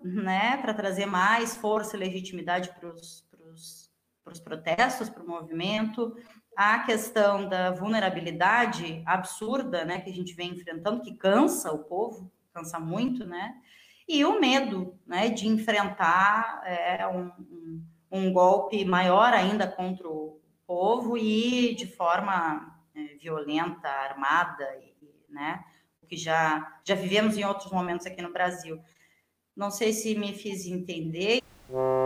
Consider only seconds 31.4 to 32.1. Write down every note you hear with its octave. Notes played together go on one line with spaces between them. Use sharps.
C3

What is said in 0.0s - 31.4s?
né, para trazer mais força e legitimidade para os protestos, para o movimento. A questão da vulnerabilidade absurda, né, que a gente vem enfrentando, que cansa o povo, cansa muito, né, e o medo, né, de enfrentar é, um, um um golpe maior ainda contra o povo e de forma é, violenta, armada, e, né, o que já, já vivemos em outros momentos aqui no Brasil. Não sei se me fiz entender